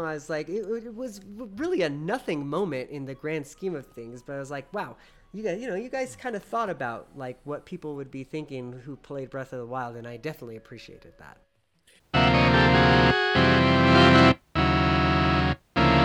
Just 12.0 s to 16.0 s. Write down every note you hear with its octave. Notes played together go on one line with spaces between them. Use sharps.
D2 C3 F3 A#3 E5 F#5
C#5 D#5
G4 A4
F#4 G#4
F2 C3 E3 G3 C4
F4 G4
E4 F#4
D#2 C#3 F#3 E4
D2 C#3 F3 A#3 E4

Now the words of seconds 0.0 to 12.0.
I was like, it, it was really a nothing moment in the grand scheme of things, but I was like, wow, you guys, you know, you guys kind of thought about like what people would be thinking who played Breath of the Wild, and I definitely appreciated that.